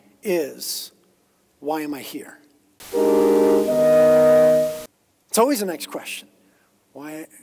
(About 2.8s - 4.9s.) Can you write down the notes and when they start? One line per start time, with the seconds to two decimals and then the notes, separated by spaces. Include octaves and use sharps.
2.94 G#3 D4 D#4 F#4 G4 A#4
3.68 D#3 B3 A#4 D#5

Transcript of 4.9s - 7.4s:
It's always the next question. Why,